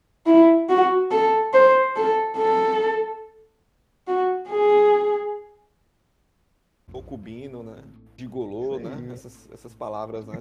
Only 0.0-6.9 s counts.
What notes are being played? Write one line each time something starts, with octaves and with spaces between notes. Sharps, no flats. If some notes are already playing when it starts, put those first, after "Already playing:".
E4
F#4
A4
C5
A4
A4
F#4
G#4